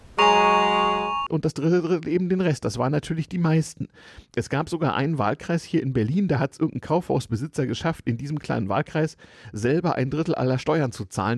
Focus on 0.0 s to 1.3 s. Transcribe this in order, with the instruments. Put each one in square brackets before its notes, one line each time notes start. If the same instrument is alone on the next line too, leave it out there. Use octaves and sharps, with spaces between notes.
[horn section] F#3 G#3 [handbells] G#5 A#5 [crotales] C#6 F7